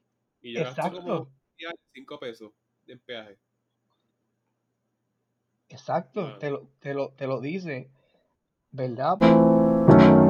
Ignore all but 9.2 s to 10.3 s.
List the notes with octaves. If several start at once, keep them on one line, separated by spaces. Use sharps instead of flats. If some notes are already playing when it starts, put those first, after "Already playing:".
Already playing: E3 A3 C4 F4
F#2 D#3 F#3 A3 C#4